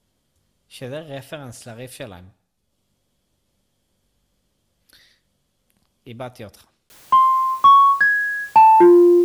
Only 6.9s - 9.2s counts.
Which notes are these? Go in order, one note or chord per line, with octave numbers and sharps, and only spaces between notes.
C6
C#6
G#6
A5
F4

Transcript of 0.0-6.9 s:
שזה רפרנס לריב שלהם. איבדתי אותך.